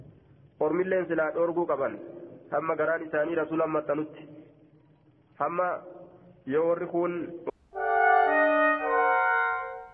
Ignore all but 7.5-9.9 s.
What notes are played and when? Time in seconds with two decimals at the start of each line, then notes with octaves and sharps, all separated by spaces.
7.75 G4 A4 D5 F5 F#5
8.26 D4 D#5
8.82 A#4 C5 F#5